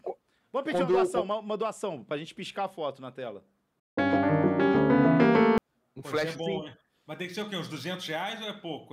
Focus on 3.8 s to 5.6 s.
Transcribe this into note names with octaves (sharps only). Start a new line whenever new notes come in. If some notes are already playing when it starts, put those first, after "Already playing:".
G2 C#4
G2
D4
D#3 C#4
F#3 D4
G3 C#4
D2
C#3 B3
E3
G3 A#3
A3